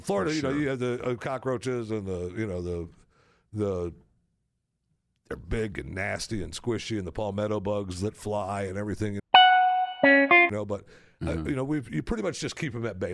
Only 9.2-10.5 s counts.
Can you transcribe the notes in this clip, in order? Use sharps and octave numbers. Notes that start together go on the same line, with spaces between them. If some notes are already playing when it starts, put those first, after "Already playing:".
F#5
C#4
F4